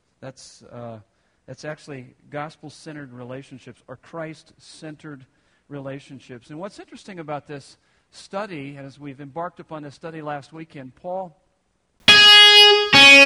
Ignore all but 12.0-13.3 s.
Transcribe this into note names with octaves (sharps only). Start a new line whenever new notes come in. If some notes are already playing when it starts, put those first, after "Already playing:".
G#4
C#4